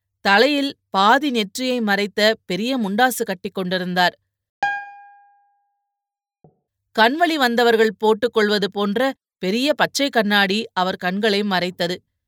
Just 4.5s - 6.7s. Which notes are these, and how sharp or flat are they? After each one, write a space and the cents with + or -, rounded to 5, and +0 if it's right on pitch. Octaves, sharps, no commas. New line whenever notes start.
G#5 -45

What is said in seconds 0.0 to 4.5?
தலையில் பாதி நெற்றியை மறைத்த பெரிய முண்டாசு கட்டிக் கொண்டிருந்தார்.